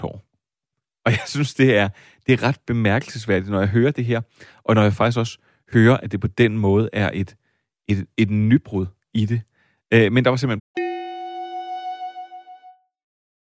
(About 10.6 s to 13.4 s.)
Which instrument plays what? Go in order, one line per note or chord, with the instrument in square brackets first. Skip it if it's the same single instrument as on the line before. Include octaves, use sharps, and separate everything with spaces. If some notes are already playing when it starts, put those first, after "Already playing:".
[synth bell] F4 [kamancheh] F#5